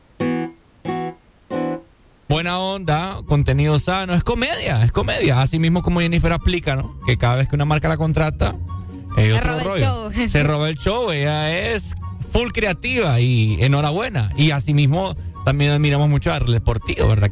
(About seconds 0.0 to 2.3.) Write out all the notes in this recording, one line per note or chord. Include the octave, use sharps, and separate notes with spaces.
E3 B3 F#4
E3 B3 F#4
E3 B3 D4 F#4 C5